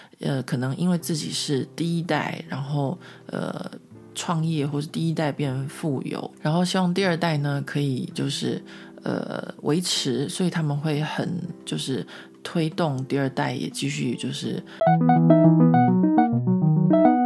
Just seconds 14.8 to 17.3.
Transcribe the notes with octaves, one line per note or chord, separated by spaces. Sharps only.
E5
E3 F#5
B3
F#5
E3
D#4 E5
E3
B3
B2 F#5
F#3
D#4
A#3 F#5
B2
F#3
D#3
F#3
D#4 E5
B3 F#5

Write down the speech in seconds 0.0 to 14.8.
呃，可能因为自己是第一代，然后呃创业或是第一代变富有，然后希望第二代呢可以就是。呃，维持，所以他们会很就是推动第二代也继续就是